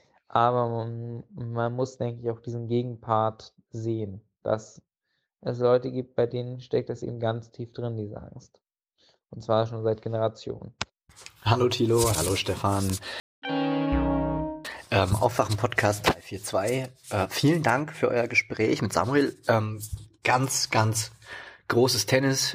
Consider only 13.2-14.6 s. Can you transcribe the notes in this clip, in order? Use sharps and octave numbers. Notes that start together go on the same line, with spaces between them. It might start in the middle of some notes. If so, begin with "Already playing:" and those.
D#3 C#4 B4 G5
B1 D#4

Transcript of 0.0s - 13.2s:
Aber man, man muss, denke ich, auch diesen Gegenpart sehen, dass es Leute gibt, bei denen steckt das eben ganz tief drin, diese Angst. Und zwar schon seit Generationen. Hallo Thilo, hallo Stefan.